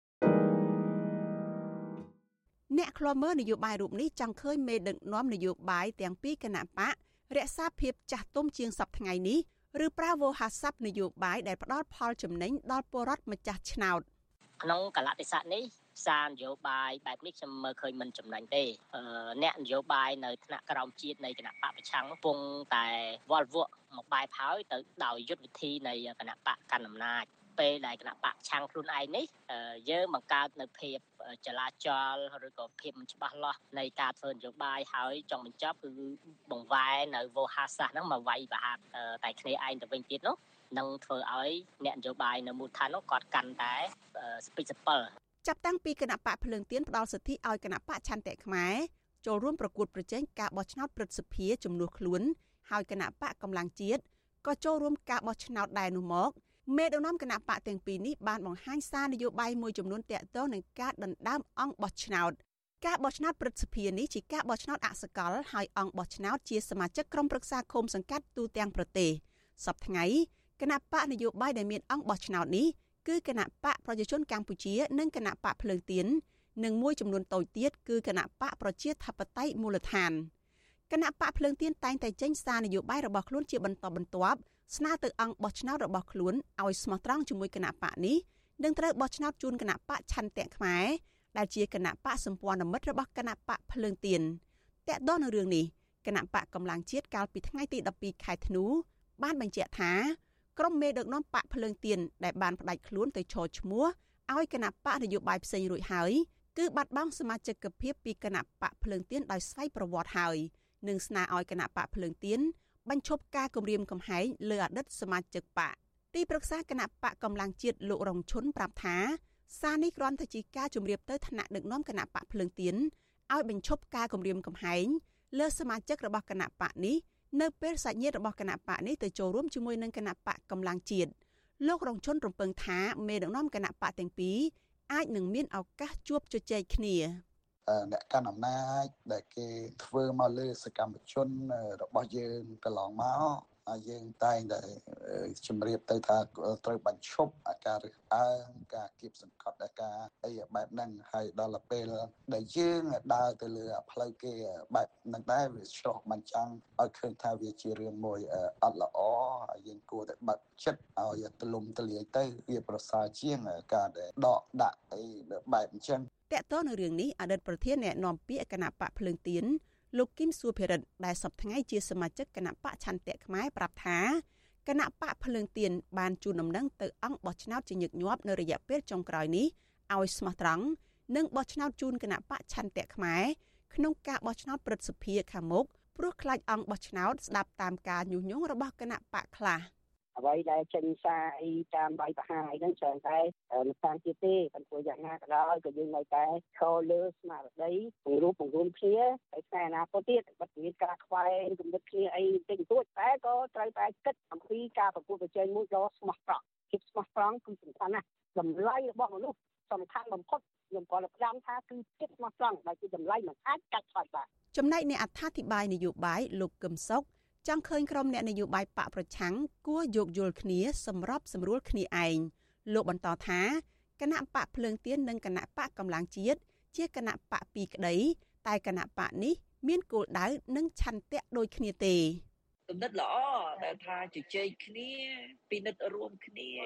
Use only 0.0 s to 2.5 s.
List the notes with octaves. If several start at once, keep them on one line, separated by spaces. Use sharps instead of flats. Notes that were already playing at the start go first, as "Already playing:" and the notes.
E3 G3 G#3 A#3 D#4 B4